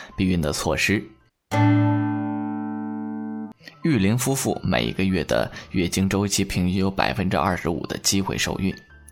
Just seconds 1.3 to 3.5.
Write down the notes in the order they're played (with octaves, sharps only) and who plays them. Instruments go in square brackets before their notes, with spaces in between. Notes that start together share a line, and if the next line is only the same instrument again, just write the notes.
[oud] A2 D4